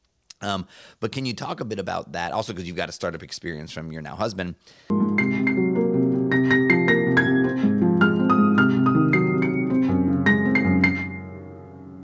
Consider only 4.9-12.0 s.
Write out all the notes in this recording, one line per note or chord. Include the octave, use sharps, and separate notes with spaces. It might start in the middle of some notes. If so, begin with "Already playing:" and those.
Already playing: G#2 F3 A#3 C6
G#2
C3 C7
C3
C7
F#3
A#3
C3
C3
C3 A#6
C3 A#6
F3 C7
A#3 A#6
C3
G#6
C3
C4
G#2
F3
G#3 F6
C4
D#6
G#2
C3 F6
C3
D#6
D#3
F#3 C7
C3
C#7
C3
C4
F#2
C#3
G#3 A#6
C4
C7
F#2
C7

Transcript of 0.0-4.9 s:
Um, but can you talk a bit about that? Also, because you've got a startup experience from your now husband,